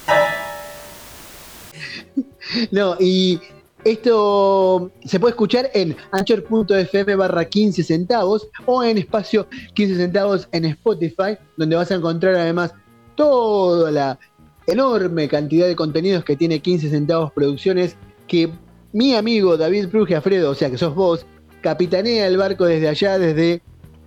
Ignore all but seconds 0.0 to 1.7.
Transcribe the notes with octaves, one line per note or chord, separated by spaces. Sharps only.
D5 E5 G#5 A#5 B5